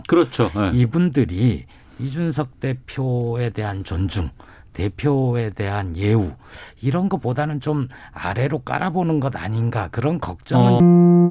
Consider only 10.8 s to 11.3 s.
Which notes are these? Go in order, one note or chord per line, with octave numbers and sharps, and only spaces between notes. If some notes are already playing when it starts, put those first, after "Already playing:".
Already playing: F3